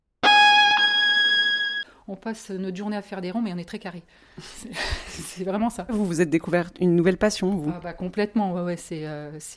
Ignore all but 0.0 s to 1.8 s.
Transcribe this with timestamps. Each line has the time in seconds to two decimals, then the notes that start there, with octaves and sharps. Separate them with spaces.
0.23 G#5
0.79 G#6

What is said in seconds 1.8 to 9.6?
on passe notre journée à faire des ronds, mais on est très carré. C'est vraiment ça. Vous vous êtes découvert une nouvelle passion, vous ah bah Complètement, ouais, ouais c'est euh,